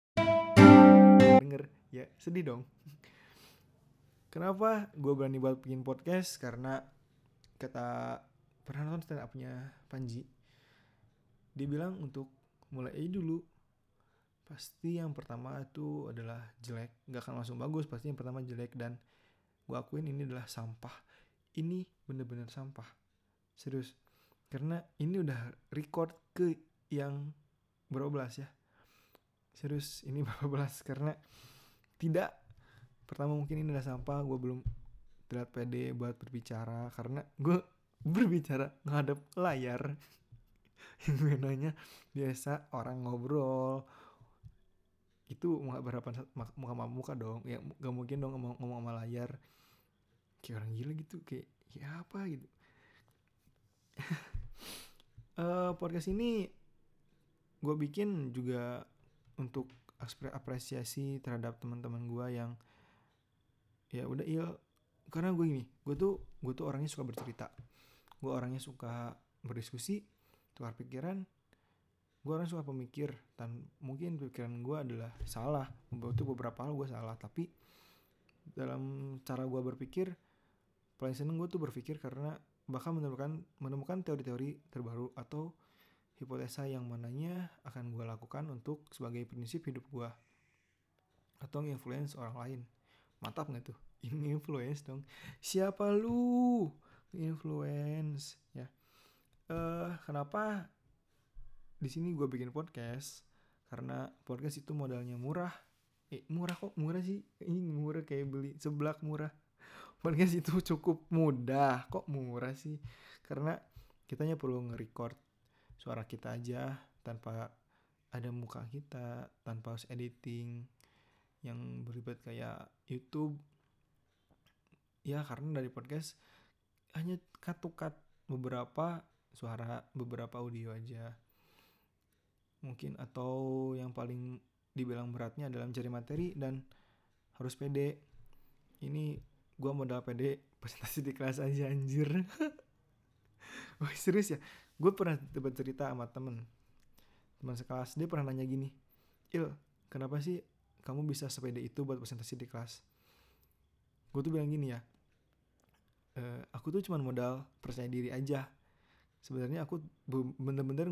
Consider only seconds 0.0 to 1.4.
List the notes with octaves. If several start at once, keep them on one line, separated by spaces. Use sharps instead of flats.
E4
G3 C4 D4
C4